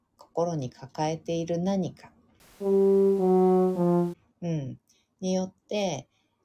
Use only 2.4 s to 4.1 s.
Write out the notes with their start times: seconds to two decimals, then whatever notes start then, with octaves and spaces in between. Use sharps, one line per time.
2.62 G3
3.19 F#3
3.76 F3